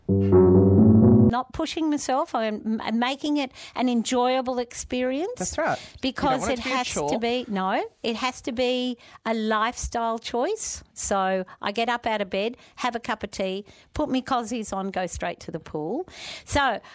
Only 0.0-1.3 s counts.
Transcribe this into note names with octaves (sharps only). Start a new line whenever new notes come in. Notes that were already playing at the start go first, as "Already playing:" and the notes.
G2
F#2
F#2
G2
A2
B2